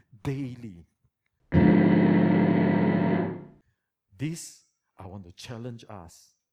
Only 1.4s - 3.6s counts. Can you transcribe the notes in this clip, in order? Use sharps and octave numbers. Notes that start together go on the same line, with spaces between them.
G#2 D3 F3